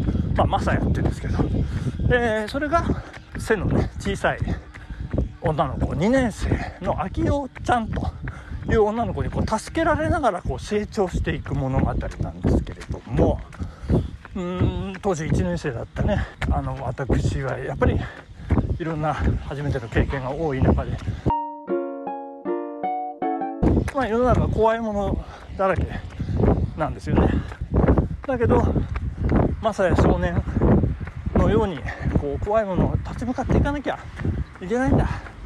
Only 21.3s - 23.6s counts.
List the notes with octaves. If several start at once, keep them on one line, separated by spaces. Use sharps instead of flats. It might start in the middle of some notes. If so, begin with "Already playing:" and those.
Already playing: D4 A#5
C#4 F4 A#4
G#5
D4 F4 A#4
F#5
C#4 E4 A4 F#5
G5